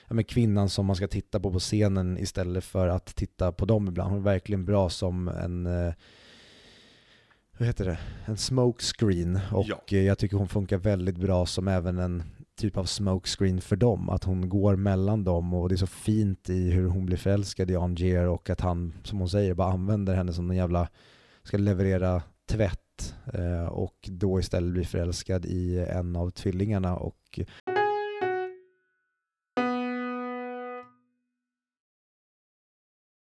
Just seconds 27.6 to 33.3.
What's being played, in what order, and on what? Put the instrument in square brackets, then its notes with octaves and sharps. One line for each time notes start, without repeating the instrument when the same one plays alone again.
[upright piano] F#4
G#4
F#4
B3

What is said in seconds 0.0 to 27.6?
kvinnan som man ska titta på på scenen istället för att titta på dem ibland. Hon är verkligen bra som en eh, vad heter det? En smokescreen och Ja. eh, jag tycker hon funkar väldigt bra som även en typ av smokescreen för dem. Att hon går mellan dem och det är så fint i hur hon blir förälskad i Angier och att han, som hon säger, bara använder henne som en jävla, ska leverera tvätt eh, och då istället blir förälskad i en av tvillingarna och